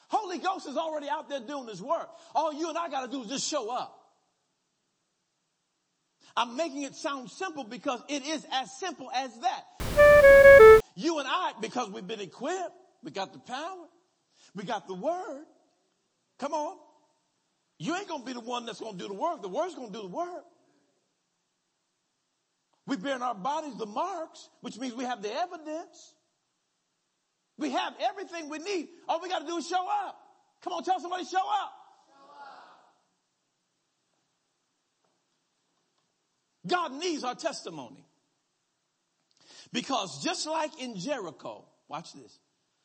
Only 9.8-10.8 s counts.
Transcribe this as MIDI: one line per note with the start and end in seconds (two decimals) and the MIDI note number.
9.97 10.22 74
10.22 10.41 73
10.44 10.57 73
10.59 10.75 69